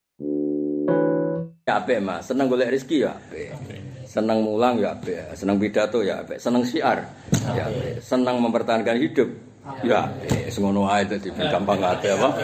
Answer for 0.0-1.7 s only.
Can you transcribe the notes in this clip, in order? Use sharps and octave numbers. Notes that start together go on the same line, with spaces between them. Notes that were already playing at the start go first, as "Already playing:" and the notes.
D2
E3 B4 C#5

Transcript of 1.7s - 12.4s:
apik, Mas. Seneng golek rezeki ya apik. Seneng mulang ya apik. Seneng pidato ya apik. Seneng syiar ya apik. Seneng mempertahankan hidup Ya, wis ngono ae dadi gampang ate apa?